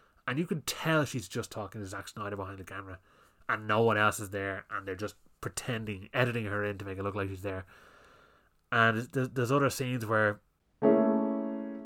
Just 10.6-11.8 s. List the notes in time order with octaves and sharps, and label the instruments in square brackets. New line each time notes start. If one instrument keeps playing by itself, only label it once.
[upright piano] A3 A#3 C#4 E4 G#4